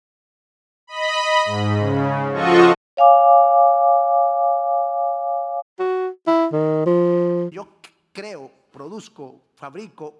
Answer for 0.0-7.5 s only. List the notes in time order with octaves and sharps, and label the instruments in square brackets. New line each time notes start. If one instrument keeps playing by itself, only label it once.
[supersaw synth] D#5 B5
G#2
C#3
F3 F4 F#4 A4 D#5 C#6
[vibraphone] C#5 F5 G#5 D6
[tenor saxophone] F#4
E4
D#3
F3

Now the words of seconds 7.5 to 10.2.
yo creo, produzco, fabrico